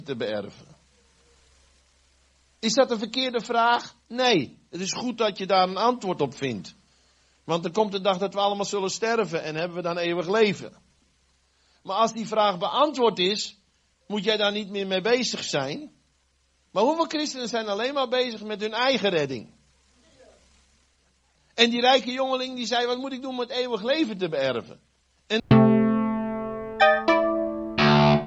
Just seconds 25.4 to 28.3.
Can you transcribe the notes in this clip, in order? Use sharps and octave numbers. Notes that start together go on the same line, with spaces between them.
C3 A3
D#5 G5 A6
E4 D5
D2